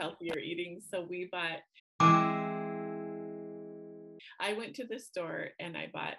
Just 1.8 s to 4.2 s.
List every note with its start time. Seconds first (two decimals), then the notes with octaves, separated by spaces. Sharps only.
2.00 E3 G#3 C4 D6